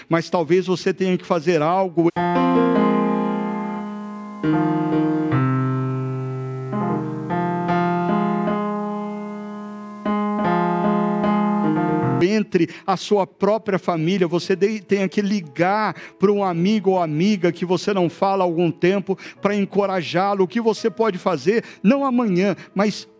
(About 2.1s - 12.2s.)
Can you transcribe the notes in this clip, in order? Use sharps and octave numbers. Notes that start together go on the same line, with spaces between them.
F3
C4
A#3
G#3
D#3
F3
D#3
C3
G#3
F3
D#3
F3
F3
G#3
G#3
G#3
G#3
F3
G#3
G#3
D#3
F3
D#3
C3